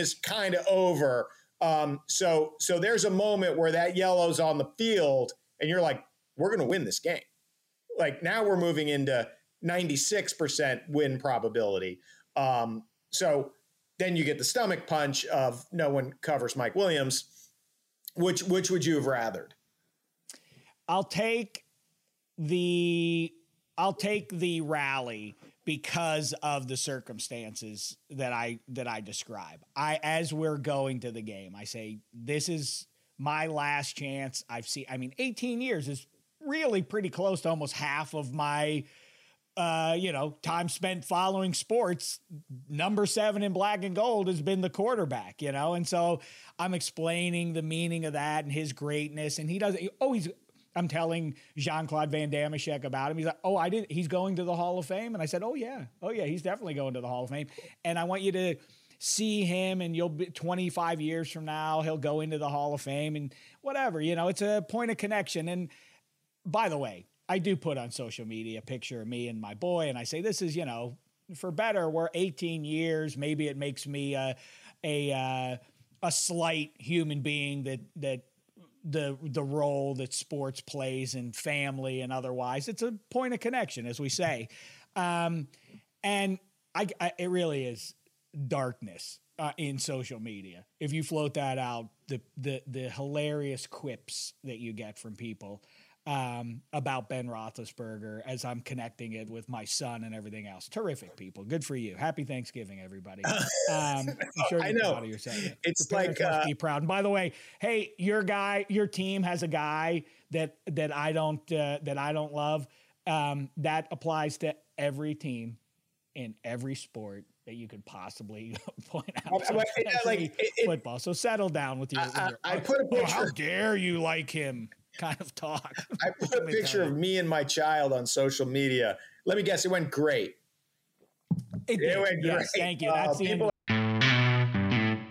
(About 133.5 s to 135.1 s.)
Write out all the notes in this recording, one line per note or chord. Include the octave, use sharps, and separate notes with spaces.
A2
C3
B2
G2
B2
A2